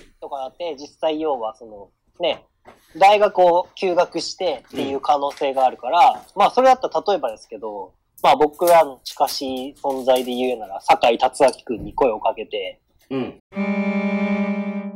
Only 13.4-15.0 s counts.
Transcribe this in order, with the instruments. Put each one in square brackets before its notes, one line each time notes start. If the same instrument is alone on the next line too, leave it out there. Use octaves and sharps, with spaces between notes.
[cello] G3 G#3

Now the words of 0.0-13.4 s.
とかだって実際要はその、ね、大学を休学してっていう可能性があるから、まあ、それだったら例えばですけど、まあ僕らの近しい存在で言うなら、坂井達明君に声をかけて、うん。